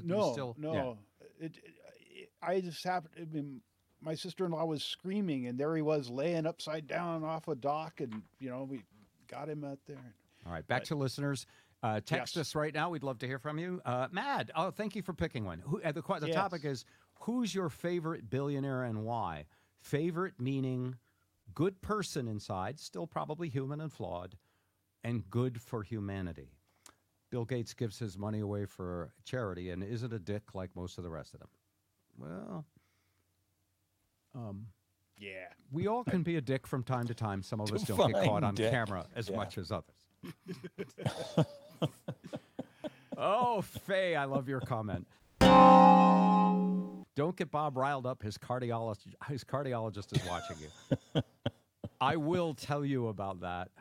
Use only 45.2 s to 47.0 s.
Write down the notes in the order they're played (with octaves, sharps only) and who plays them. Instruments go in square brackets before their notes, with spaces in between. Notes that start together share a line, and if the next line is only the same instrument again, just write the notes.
[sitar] G#2 [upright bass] F#3 [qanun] C4 D4 F#5